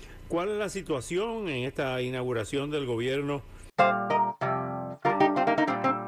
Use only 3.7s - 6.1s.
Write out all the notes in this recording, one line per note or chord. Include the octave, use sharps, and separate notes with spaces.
A#2 G3 C5 F5
A#4 D#5
F2 C3 G3
G2 D#3 G3 F4 A#4
D#4 G4
C4 F4
A#3 D#4
A#3 D#4
A#2 G3 C4
C4